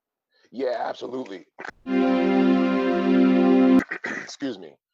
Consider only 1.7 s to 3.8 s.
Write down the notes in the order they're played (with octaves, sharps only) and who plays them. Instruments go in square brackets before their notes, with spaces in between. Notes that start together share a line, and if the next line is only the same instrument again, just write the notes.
[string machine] G3 C4 F4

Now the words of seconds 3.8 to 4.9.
Excuse me.